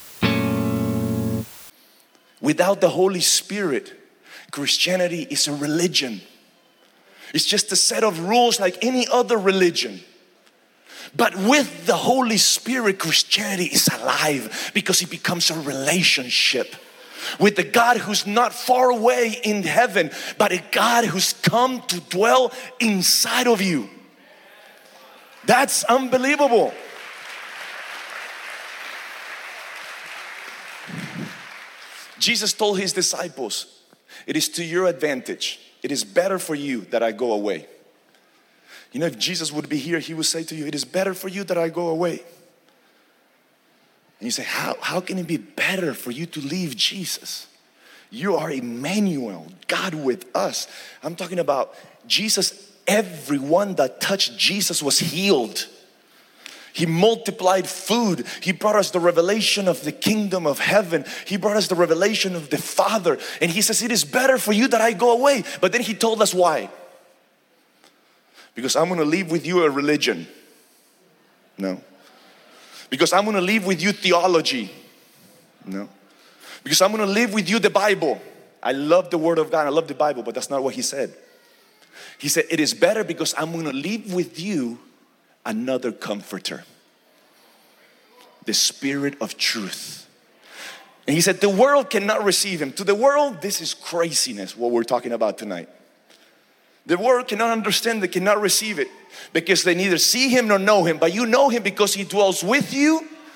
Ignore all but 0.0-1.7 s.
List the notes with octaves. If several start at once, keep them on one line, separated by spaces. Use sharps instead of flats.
F#2 A#2 A3 C#4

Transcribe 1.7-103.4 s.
Without the Holy Spirit, Christianity is a religion. It's just a set of rules like any other religion. But with the Holy Spirit, Christianity is alive because it becomes a relationship with the God who's not far away in heaven, but a God who's come to dwell inside of you. That's unbelievable. Jesus told his disciples, It is to your advantage. It is better for you that I go away. You know, if Jesus would be here, he would say to you, It is better for you that I go away. And you say, How, how can it be better for you to leave Jesus? You are Emmanuel, God with us. I'm talking about Jesus, everyone that touched Jesus was healed. He multiplied food. He brought us the revelation of the kingdom of heaven. He brought us the revelation of the Father. And He says, It is better for you that I go away. But then He told us why because I'm going to leave with you a religion. No. Because I'm going to leave with you theology. No. Because I'm going to leave with you the Bible. I love the Word of God. I love the Bible, but that's not what He said. He said, It is better because I'm going to leave with you another comforter, the Spirit of truth. And He said, The world cannot receive Him. To the world, this is craziness, what we're talking about tonight. The world cannot understand, they cannot receive it because they neither see him nor know him. But you know him because he dwells with you